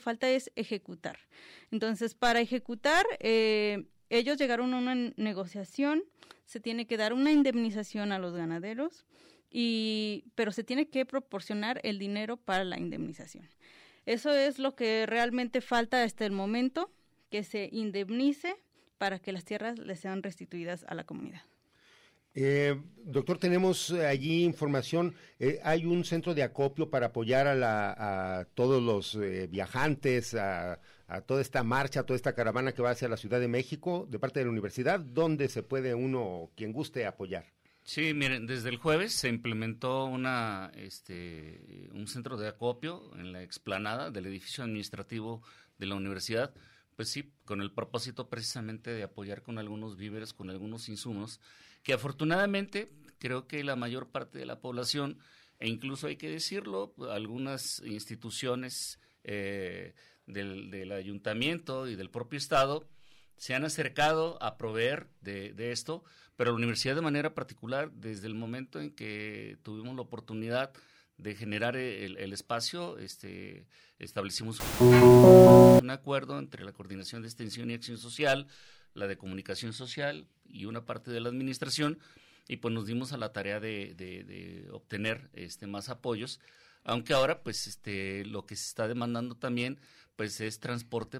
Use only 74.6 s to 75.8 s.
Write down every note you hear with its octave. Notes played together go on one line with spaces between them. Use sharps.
B2
B2
F#3
B2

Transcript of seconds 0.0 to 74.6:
falta es ejecutar. Entonces, para ejecutar eh, ellos llegaron a una negociación, se tiene que dar una indemnización a los ganaderos, y, pero se tiene que proporcionar el dinero para la indemnización. Eso es lo que realmente falta hasta el momento, que se indemnice para que las tierras les sean restituidas a la comunidad. Eh, doctor, tenemos allí información. Eh, hay un centro de acopio para apoyar a, la, a todos los eh, viajantes, a, a, toda esta marcha, a toda esta caravana que va hacia la Ciudad de México de parte de la universidad. ¿Dónde se puede uno, quien guste, apoyar? Sí, miren, desde el jueves se implementó una, este, un centro de acopio en la explanada del edificio administrativo de la universidad pues sí, con el propósito precisamente de apoyar con algunos víveres, con algunos insumos, que afortunadamente creo que la mayor parte de la población, e incluso hay que decirlo, algunas instituciones eh, del, del, ayuntamiento y del propio Estado, se han acercado a proveer de, de, esto, pero la universidad de manera particular, desde el momento en que tuvimos la oportunidad de generar el, el, espacio, este, establecimos